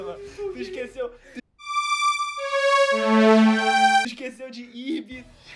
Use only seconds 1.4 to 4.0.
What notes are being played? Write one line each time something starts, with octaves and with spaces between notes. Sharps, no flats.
D6
C#5
A3
G5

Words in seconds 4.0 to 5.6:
esqueceu de IRB,